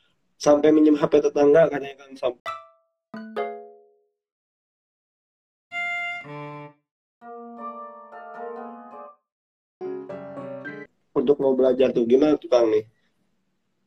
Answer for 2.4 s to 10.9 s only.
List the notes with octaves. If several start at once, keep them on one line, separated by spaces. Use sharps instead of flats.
E5 D6 E6
A3 F#6
G#4 B4 C#5 F5
F5
D3
A#3
A3 D5 A#5 D6
G4 A4 D#5 F5
G#3 A#3 A4 A#4
B3 G#4
G#4 C5 D5
C#3 G#3 F#4
F#1 G3 D5 E5
C3 G3 C#5
D3 G#3 G6 B6